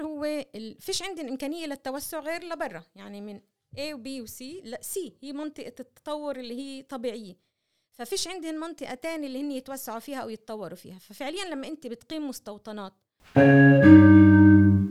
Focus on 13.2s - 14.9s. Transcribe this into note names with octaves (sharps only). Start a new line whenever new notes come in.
C#3 C#5
G2 D#4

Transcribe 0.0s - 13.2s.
هو فيش عندنا امكانيه للتوسع غير لبرا. يعني من A و B و C لا C. هي منطقة التطور اللي هي طبيعية. ففيش عندهم منطقة تانية اللي هن يتوسعوا فيها أو يتطوروا فيها. ففعليا لما أنت بتقيم مستوطنات